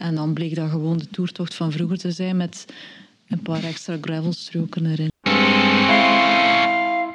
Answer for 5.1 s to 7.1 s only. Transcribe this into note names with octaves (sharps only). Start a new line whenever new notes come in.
G2 G#3 C4 C#4 A4
E4 F5 C6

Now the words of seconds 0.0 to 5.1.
En dan bleek dat gewoon de toertocht van vroeger te zijn met een paar extra gravelstroken erin.